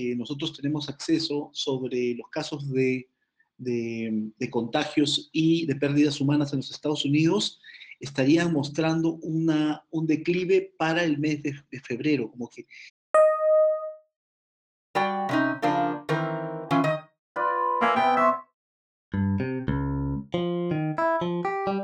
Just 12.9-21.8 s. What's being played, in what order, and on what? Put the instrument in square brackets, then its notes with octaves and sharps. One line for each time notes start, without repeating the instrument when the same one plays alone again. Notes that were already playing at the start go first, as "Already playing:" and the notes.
[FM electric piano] D#5
[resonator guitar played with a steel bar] G3 F#4 D5 G5
C3 C#4 D#4
C#3 F3 A#3 D4
D#3 E3 C4 A#4
E3 C#4 F4
D#3 D#5
[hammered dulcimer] F4 B4 D5
[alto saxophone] A#3 [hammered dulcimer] A4 E5 G#5
[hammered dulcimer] C3 B3 [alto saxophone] G5
[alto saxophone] E5 [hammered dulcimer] C6 C#6
[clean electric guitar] G2
C3
C#2
F3
D#3
E4
F3
G4
G3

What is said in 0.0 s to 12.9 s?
nosotros tenemos acceso sobre los casos de, contagios y de pérdidas humanas en los Estados Unidos estarían mostrando una, un declive para el mes de, febrero, como que